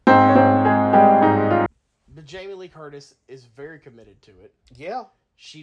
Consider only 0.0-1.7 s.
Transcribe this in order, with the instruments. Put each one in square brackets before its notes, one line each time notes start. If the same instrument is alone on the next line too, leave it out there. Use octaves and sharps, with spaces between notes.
[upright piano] G#2 C4 C5
C#5
G#2 C4 C5
G#3 G#4
G3 G#3 G4
G#2 D#4
F4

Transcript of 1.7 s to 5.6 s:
But Jamie Lee Curtis is very committed to it. yeah She